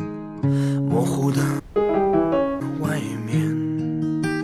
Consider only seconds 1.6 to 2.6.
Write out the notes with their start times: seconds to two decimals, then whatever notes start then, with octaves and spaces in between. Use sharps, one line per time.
1.76 G#3 G#4
1.89 E4
1.94 G3 G4
2.13 E3 E4
2.32 C#4